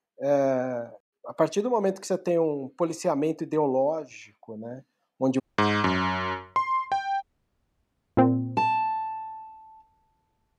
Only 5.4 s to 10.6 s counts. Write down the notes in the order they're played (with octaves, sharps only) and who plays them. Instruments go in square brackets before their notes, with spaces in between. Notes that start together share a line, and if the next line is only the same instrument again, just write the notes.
[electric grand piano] G#2
F#2
C6
G5
[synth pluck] A#2 C4
[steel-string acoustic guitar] A5